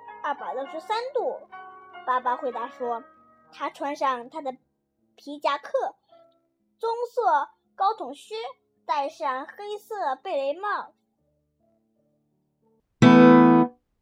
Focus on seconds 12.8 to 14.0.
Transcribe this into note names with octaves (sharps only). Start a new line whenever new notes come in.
E3 A3 B3